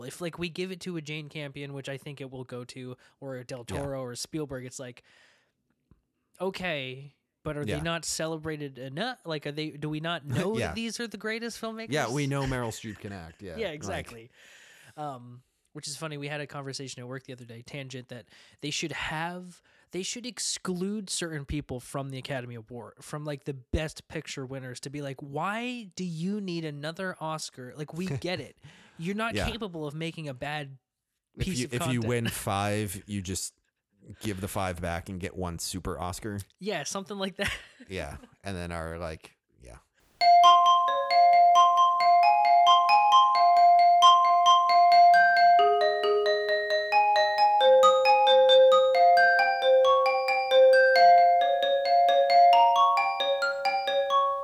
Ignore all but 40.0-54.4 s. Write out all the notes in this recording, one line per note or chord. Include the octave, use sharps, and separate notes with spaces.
F5
C6
C6
C#5
F5
F5
C6
C6
F5
G#5
F5
C6
G#5
C6
F5
F5
F5
C6
F5
C6
F5
F5
G6
F5
G#4
D#5
G#4
D#5
D#5
D#5
G#5
D#5
G#5
C5
D#6
G#5
C5
C5
D#6
F5
G6
G5
C5
C#6
G5
G5
C5
G6
F5
F5
C#5
C#5
F5
C#5
F5
A#5
C#6
G5
C#5
F6
G5
C#5
C#6